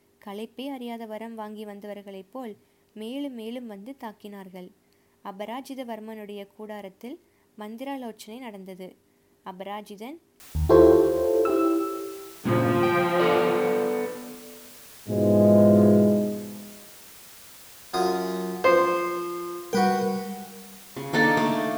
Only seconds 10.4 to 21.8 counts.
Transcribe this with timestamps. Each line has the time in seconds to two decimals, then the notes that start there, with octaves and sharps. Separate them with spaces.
10.55 D#2
10.69 E4 F4 G4 A4 C5 C#5
11.45 E4 G4 E6
12.45 G2 A#2 C#3 F3
12.83 G5
13.19 B3 A4 D5
15.08 G#2 B2 E3 F3 G#3
17.94 F#2 F4 D#6
18.64 F3 C5
19.73 G3 F#4 A#4 B4 G5
20.97 C#3
21.13 A#3 D4 D#4 A4
21.37 A3 A#3